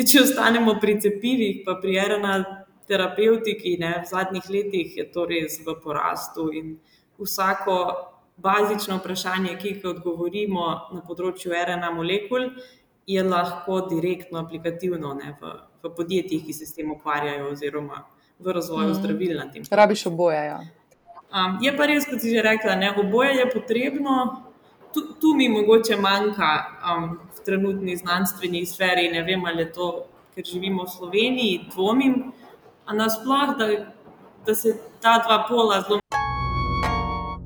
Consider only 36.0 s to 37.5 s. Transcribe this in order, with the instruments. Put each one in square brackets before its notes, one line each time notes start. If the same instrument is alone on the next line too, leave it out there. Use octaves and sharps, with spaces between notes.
[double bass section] F1 B1 B2 [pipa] A4 G#5 [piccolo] C#6
[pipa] D3 A#3 A#4